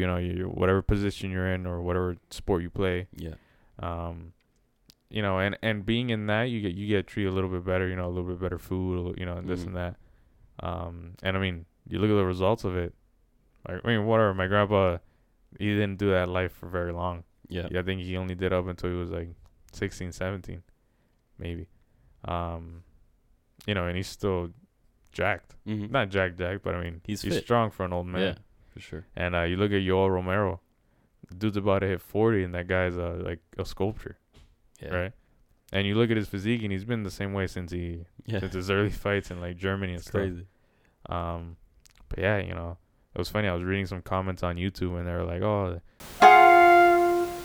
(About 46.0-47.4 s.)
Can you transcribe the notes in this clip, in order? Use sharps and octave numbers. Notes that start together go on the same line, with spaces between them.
F4 G#4 F5 F#5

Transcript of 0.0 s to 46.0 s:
You know, your whatever position you're in or whatever sport you play yeah. um you know and and being in that you get you get treated a little bit better you know a little bit better food you know and this Mhm. and that um and i mean you look at the results of it like, i mean whatever my grandpa he didn't do that life for very long Yeah. i think he only did up until he was like 16, 17, maybe. Um, you know, and he's still jacked. Mhm. Not jacked, jacked, but I mean, He's he's, fit. strong for an old man. Yeah, for sure. And uh, you look at Yoel Romero, the dude's about to hit 40, and that guy's uh, like a sculpture, Yeah. right? And you look at his physique, and he's been the same way since he Yeah. since his early fights in like Germany and It's stuff. crazy. Um, but yeah, you know, it was funny. I was reading some comments on YouTube, and they were like, "Oh,